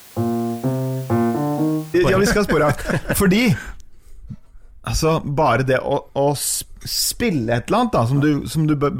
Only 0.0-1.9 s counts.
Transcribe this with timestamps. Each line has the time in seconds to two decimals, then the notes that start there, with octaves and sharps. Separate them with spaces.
0.16 A#2
0.63 C3
1.10 A#2
1.34 D3
1.58 D#3